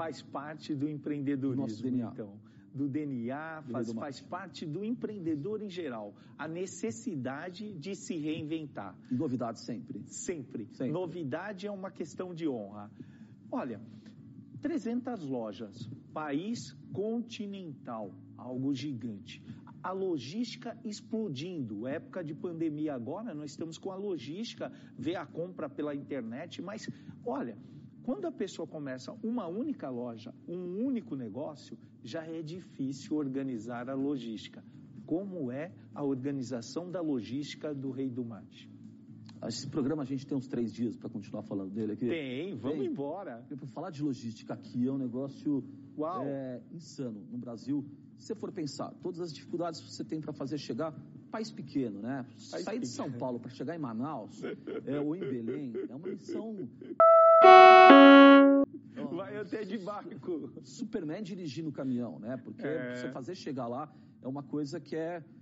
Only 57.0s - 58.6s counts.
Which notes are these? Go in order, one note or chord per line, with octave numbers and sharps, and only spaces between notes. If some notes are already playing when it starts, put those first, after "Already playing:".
Already playing: E5
F#4
C#4